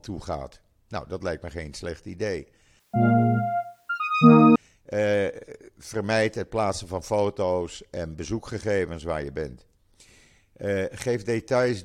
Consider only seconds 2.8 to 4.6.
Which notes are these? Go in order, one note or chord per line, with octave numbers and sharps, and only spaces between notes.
A#2 G#3 F5
F6
D#6
D#6
D#3 A#3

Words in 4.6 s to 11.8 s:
Uh, vermijd het plaatsen van foto's en bezoekgegevens waar je bent. Uh, geef details